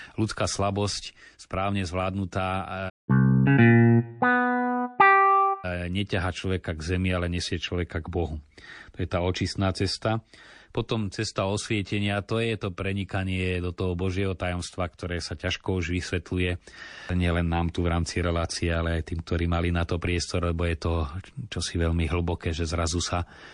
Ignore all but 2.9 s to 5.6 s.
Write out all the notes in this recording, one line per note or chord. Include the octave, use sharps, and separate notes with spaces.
C2
C#3
A#2
B3
G4